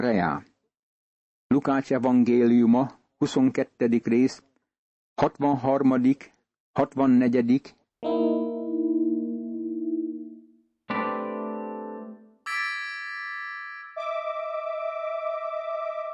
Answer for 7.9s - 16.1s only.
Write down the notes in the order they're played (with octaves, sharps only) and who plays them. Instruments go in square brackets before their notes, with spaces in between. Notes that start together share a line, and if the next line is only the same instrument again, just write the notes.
[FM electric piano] A#3 D#4 E4
[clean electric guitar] A3 C4 D4 G4 B4 D5
[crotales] D6 E6 G#6 A6 B6 D7
[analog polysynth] D#5 E5 D6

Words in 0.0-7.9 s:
reá. Lukács evangéliuma, 22. rész, 63., 64.